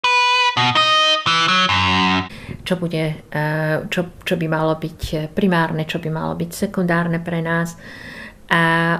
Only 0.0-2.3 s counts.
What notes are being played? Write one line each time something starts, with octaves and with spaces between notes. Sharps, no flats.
B4
B2
D#4 D#5
E3
F#3
F#2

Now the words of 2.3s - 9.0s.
čo, bude, e, čo, čo by malo byť primárne, čo by malo byť sekundárne pre nás. A